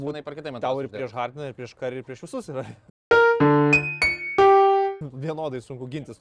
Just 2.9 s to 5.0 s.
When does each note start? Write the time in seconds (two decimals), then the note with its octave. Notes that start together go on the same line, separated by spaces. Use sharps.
3.11 A#4
3.40 D3
3.73 D#7
4.02 C#7
4.38 G4